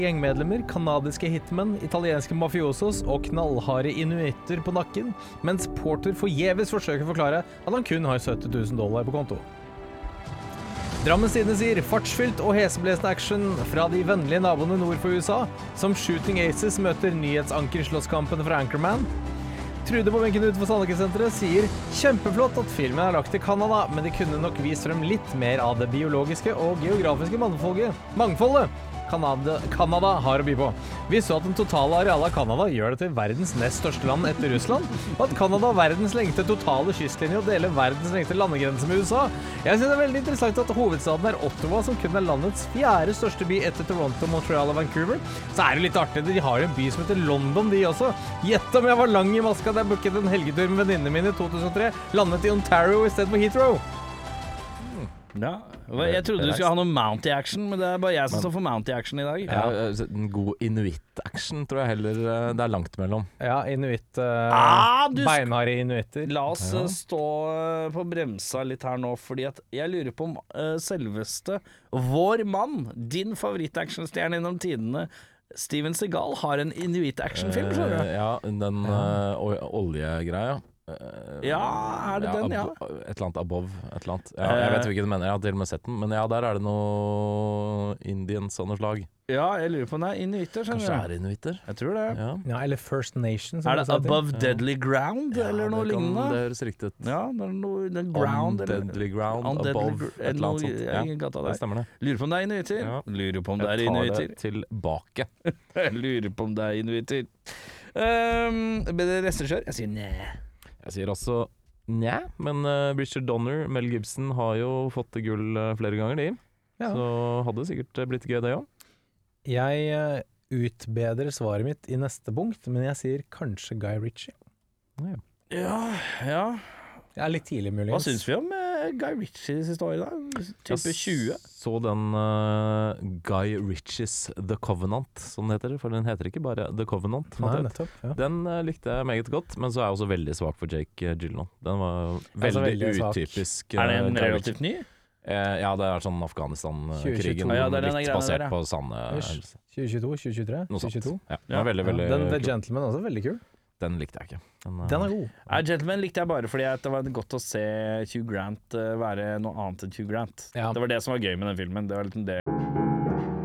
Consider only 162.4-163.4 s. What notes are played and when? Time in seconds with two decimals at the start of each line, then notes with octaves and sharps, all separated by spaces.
162.46 D2 C#3 E3
162.76 D2 C#3 E3
163.06 D#2 D#3 F#3 A#3